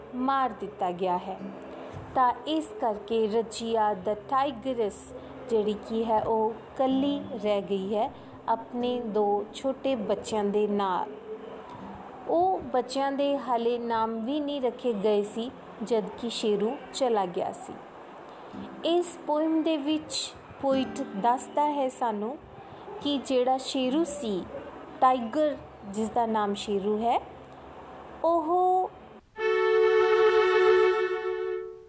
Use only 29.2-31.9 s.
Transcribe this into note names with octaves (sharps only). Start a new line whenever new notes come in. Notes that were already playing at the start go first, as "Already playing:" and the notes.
F#4 A4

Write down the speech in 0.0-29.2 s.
ਮਾਰ ਦਿੱਤਾ ਗਿਆ ਹੈ। ਤਾਂ ਇਸ ਕਰਕੇ ਰਜੀਆ ਦ ਟਾਈਗਰਸ, ਜਿਹੜੀ ਕੀ ਹੈ, ਉਹ ਕੱਲੀ ਰਹਿ ਗਈ ਹੈ ਆਪਣੇ ਦੋ ਛੋਟੇ ਬੱਚਿਆਂ ਦੇ ਨਾਲ। ਉਹ ਬੱਚਿਆਂ ਦੇ ਹਾਲੇ ਨਾਮ ਵੀ ਨਹੀਂ ਰੱਖੇ ਗਏ ਸੀ ਜਦ ਕਿ ਸ਼ੇਰੂ ਚਲਾ ਗਿਆ ਸੀ। ਇਸ ਪੋਇਮ ਦੇ ਵਿੱਚ ਪੋਇਟ ਦੱਸਦਾ ਹੈ ਸਾਨੂੰ ਕਿ ਜਿਹੜਾ ਸ਼ੇਰੂ ਸੀ, ਟਾਈਗਰ ਜਿਸ ਦਾ ਨਾਮ ਸ਼ੇਰੂ ਹੈ ਉਹ